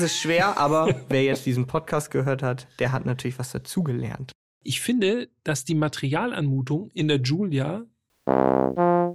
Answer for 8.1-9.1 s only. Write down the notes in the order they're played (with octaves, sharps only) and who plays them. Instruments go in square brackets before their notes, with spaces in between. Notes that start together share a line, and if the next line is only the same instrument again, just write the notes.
[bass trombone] C2
F3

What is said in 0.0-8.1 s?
es schwer, aber wer jetzt diesen Podcast gehört hat, der hat natürlich was dazugelernt. Ich finde, dass die Materialanmutung in der Julia,